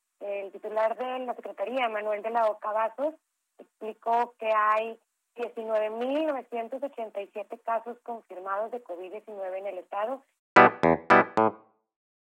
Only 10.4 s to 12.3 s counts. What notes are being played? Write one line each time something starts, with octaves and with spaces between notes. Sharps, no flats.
B2 G3 B3 E4
E2
B2 G3 B3 E4
A2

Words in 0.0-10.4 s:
El titular de la Secretaría, Manuel de la Oca explicó que hay 19.987 casos confirmados de COVID-19 en el Estado